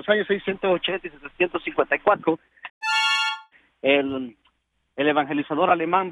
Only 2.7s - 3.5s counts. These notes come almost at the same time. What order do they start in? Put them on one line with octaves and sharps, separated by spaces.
A5 F6 C#6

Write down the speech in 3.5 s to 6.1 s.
el, el evangelizador alemán